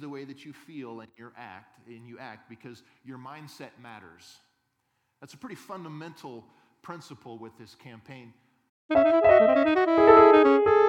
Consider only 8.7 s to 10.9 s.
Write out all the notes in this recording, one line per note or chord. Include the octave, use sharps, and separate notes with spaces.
D#4
C#4 E5
D#4
E4
G#4 E5
F#4 D#5
A3
C4
C#4
D#4
F#4
E4
G#4
A4
G#4
D#4
C#4
G#4 A4